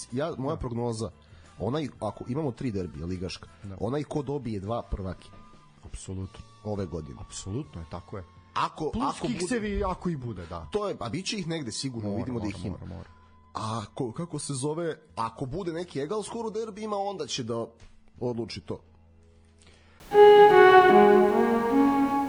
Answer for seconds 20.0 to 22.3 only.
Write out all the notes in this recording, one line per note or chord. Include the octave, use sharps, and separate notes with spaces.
G#4
F#4
G#3
A#3
C#4